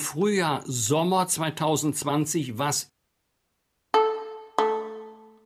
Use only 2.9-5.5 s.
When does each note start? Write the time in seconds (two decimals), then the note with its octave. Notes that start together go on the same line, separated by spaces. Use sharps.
3.94 A4
4.58 A3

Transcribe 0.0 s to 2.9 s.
Frühjahr, Sommer 2020, was